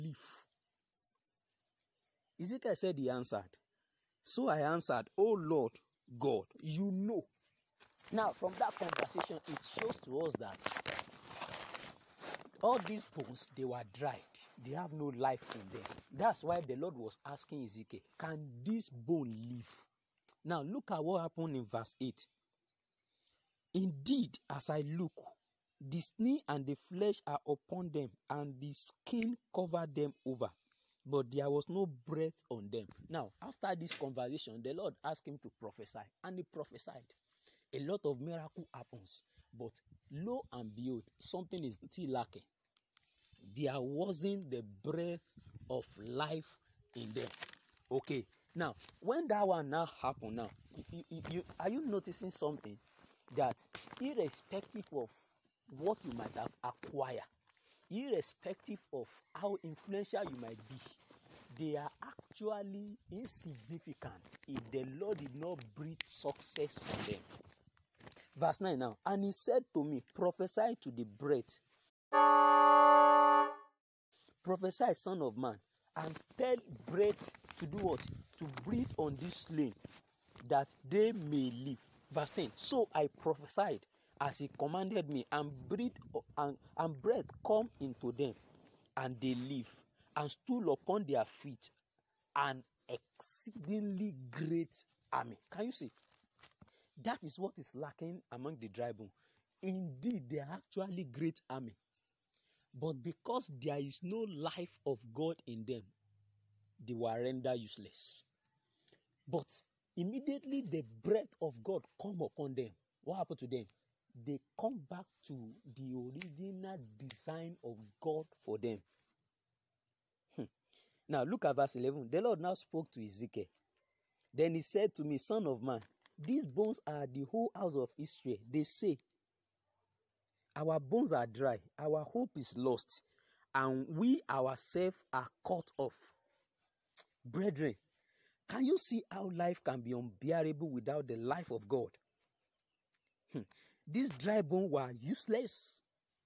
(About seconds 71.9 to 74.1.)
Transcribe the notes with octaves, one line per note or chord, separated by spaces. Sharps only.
D4 G#4 C#5 D5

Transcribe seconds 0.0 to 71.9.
live? Ezekiel said he answered. So I answered, Oh Lord God, you know now, from that conversation, it shows to us that all these bones they were dried, they have no life in them. That's why the Lord was asking Ezekiel, Can this bone live? Now, look at what happened in verse 8. Indeed, as I look, the skin and the flesh are upon them, and the skin covered them over, but there was no breath on them. Now, after this conversation, the Lord asked him to prophesy, and he prophesied. A lot of miracle happens, but lo and behold, something is still lacking. There wasn't the breath of life in them. Okay, now when that one now happen now, you, you, are you noticing something that irrespective of what you might have acquired, irrespective of how influential you might be, they are actually insignificant if the Lord did not breathe success on them. Verse 9 now, and he said to me, Prophesy to the breath,